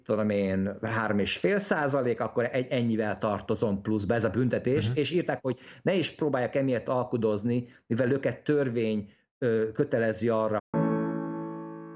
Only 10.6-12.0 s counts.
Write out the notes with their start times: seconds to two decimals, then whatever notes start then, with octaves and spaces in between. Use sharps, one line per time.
10.74 E3 A3 C#4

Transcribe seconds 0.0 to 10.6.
tudom én, három és fél százalék, akkor egy, ennyivel tartozom pluszba, ez a büntetés, uh-huh. és írták, hogy ne is próbálják emiatt alkudozni, mivel őket törvény kötelezi arra,